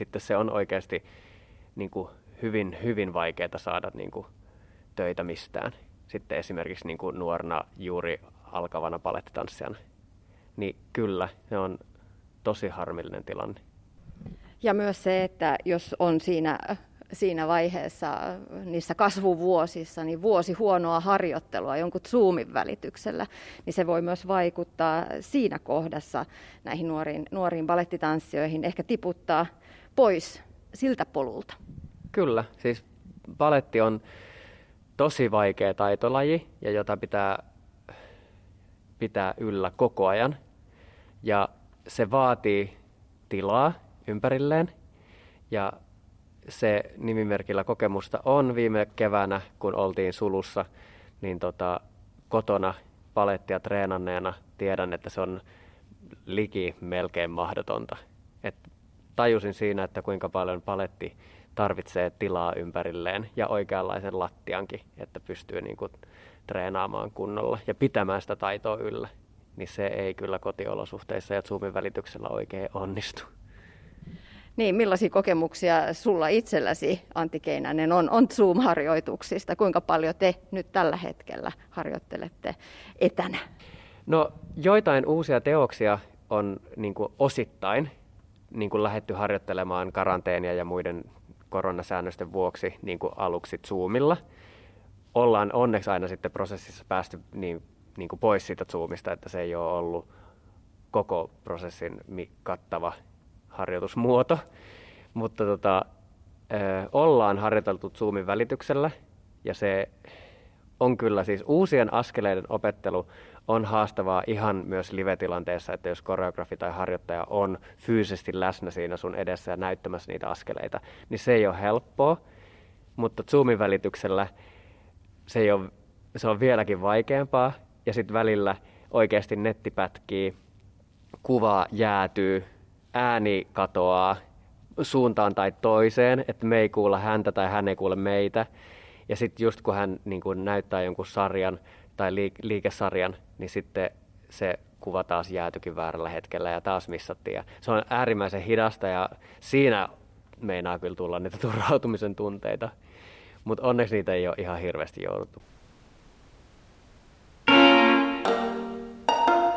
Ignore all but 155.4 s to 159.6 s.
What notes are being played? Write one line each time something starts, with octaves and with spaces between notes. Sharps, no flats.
A#3 C#4 F4 A4 A#4
G3 A#3
A#5
F4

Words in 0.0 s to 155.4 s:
sitten se on oikeasti niin kuin hyvin, hyvin vaikeaa saada niin kuin töitä mistään. Sitten esimerkiksi niin kuin nuorena juuri alkavana palettitanssijana. Niin kyllä, se on tosi harmillinen tilanne. Ja myös se, että jos on siinä siinä vaiheessa niissä kasvuvuosissa, niin vuosi huonoa harjoittelua jonkun Zoomin välityksellä, niin se voi myös vaikuttaa siinä kohdassa näihin nuoriin, nuoriin balettitanssijoihin, ehkä tiputtaa pois siltä polulta. Kyllä, siis baletti on tosi vaikea taitolaji ja jota pitää pitää yllä koko ajan. Ja se vaatii tilaa ympärilleen ja se nimimerkillä kokemusta on viime keväänä, kun oltiin sulussa, niin tota, kotona palettia treenanneena tiedän, että se on liki melkein mahdotonta. Et tajusin siinä, että kuinka paljon paletti tarvitsee tilaa ympärilleen ja oikeanlaisen lattiankin, että pystyy niin kuin treenaamaan kunnolla ja pitämään sitä taitoa yllä. Niin se ei kyllä kotiolosuhteissa ja Zoomin välityksellä oikein onnistu. Niin, millaisia kokemuksia sulla itselläsi, Antti Keinänen, on, on Zoom-harjoituksista? Kuinka paljon te nyt tällä hetkellä harjoittelette etänä? No, joitain uusia teoksia on niin kuin osittain niin kuin lähetty harjoittelemaan karanteenia ja muiden koronasäännösten vuoksi niin kuin aluksi Zoomilla. Ollaan onneksi aina sitten prosessissa päästy niin, niin kuin pois siitä Zoomista, että se ei ole ollut koko prosessin kattava harjoitusmuoto. Mutta tota, ö, ollaan harjoiteltu Zoomin välityksellä ja se on kyllä siis uusien askeleiden opettelu on haastavaa ihan myös live-tilanteessa, että jos koreografi tai harjoittaja on fyysisesti läsnä siinä sun edessä ja näyttämässä niitä askeleita, niin se ei ole helppoa, mutta Zoomin välityksellä se, ei ole, se on vieläkin vaikeampaa ja sitten välillä oikeasti netti pätkii, kuva jäätyy, ääni katoaa suuntaan tai toiseen, että me ei kuulla häntä tai hän ei kuule meitä. Ja sitten just kun hän niin kun näyttää jonkun sarjan tai liik- liikesarjan, niin sitten se kuva taas jäätyikin väärällä hetkellä ja taas missattiin. Ja se on äärimmäisen hidasta ja siinä meinaa kyllä tulla niitä turhautumisen tunteita. Mutta onneksi niitä ei ole ihan hirveästi jouduttu